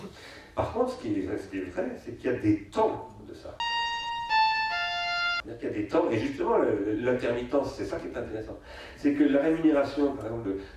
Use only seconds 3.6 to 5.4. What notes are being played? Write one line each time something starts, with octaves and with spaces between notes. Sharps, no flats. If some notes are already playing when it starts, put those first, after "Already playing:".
Already playing: A#5
A5
F5